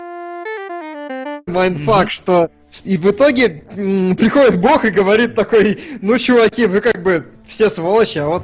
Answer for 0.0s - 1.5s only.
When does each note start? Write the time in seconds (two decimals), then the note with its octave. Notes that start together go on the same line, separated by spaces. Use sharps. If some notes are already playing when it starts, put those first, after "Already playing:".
Already playing: F4
0.45 A4
0.58 G4
0.69 F4
0.82 D#4
0.94 D4
1.09 C4
1.25 D4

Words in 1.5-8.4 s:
mindfuck, что... И в итоге м, приходит Бог и говорит такой, ну, чуваки, вы как бы все сволочи, а вот